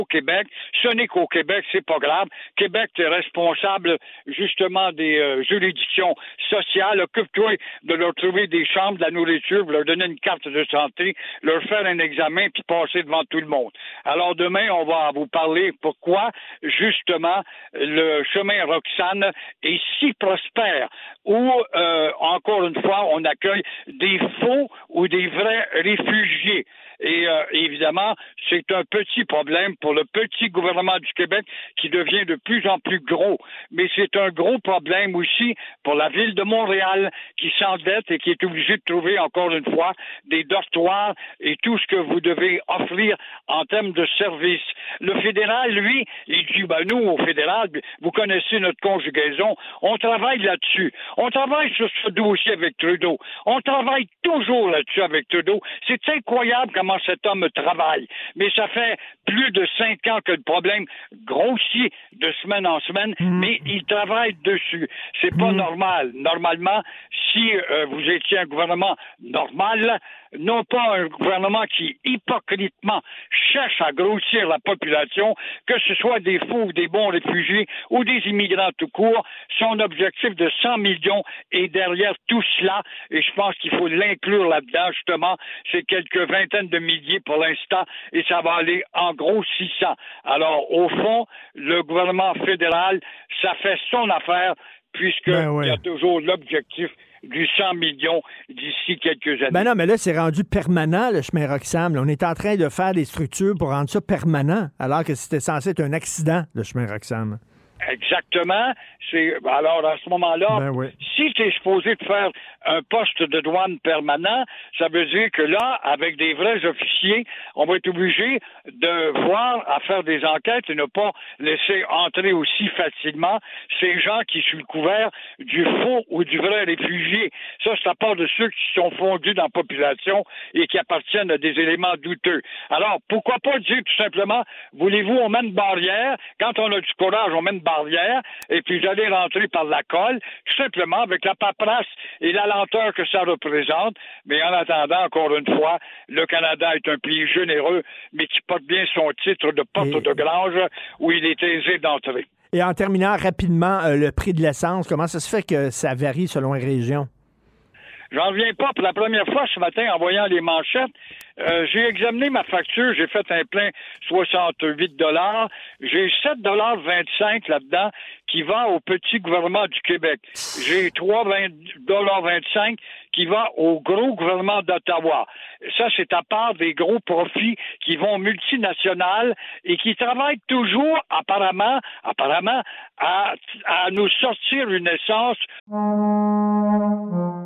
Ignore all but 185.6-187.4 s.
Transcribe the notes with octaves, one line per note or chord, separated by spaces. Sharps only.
G#3
G#3
F3